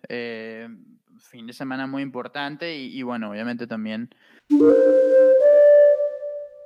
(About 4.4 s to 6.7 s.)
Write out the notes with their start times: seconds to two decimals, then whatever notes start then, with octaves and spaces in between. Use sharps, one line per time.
4.51 D4
4.60 A#4
4.70 C5
5.40 D5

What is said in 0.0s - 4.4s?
Eh, fin de semana muy importante y, y, bueno, obviamente también